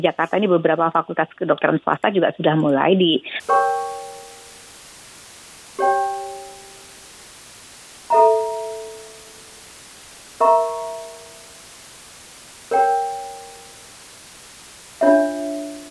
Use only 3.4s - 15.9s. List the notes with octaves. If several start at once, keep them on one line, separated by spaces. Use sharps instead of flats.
A#4 C#5 G5 C#6
G4 C#5 G5
A4 E5 A#5
A#4 E5 A#5 C#6
A#4 C#5 G5
D4 F4 C#5 E5